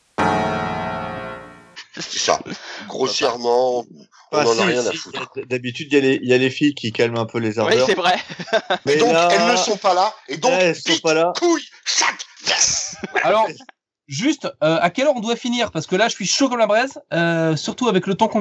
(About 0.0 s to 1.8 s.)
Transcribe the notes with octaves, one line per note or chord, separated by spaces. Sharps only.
A#1 F#2 D#3 A3